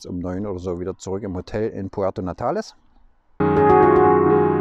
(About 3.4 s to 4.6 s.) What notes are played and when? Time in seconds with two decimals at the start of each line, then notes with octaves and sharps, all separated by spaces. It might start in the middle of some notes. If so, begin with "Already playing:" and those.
Already playing: F#2 D#3 G#3
3.57 F#2 G#4
3.70 F#4
3.80 D#3 G#3 F4
3.96 F#4
4.03 F#2
4.26 D#3 G#3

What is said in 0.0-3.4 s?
um neun oder so wieder zurück im Hotel in Puerto Natales.